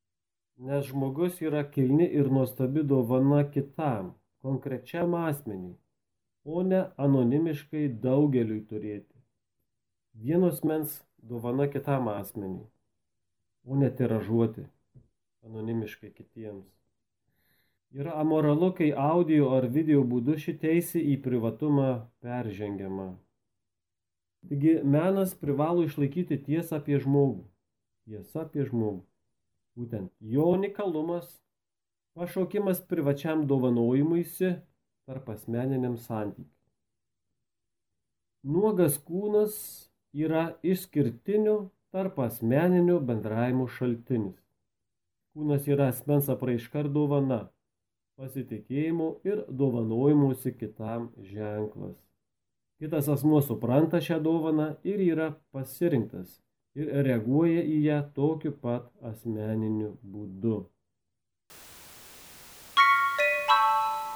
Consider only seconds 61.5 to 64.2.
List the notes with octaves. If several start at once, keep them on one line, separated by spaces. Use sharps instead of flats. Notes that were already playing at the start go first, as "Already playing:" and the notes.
C#6 F6 A#6 B6 C#7
D5 B6 D#7
A5 B5 C#6 E6 G6